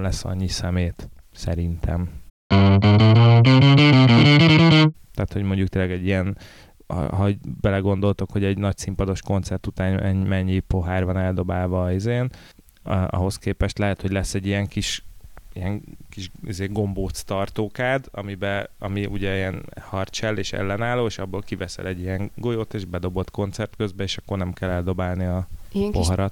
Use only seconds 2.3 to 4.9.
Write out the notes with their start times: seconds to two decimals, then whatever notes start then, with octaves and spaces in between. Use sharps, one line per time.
2.52 G2
2.84 G#2
3.00 A2
3.15 A#2
3.46 C3
3.62 C#3
3.78 D3
3.93 C3
4.09 A#2
4.17 D#3
4.25 D3
4.40 E3
4.49 D#3
4.59 E3
4.71 D#3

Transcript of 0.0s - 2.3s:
lesz annyi szemét, szerintem.